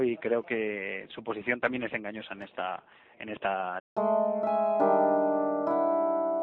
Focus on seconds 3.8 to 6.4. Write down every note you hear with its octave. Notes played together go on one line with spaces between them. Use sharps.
G#3 A3
E5 G#5
D#3 G3 D4
E4 F#5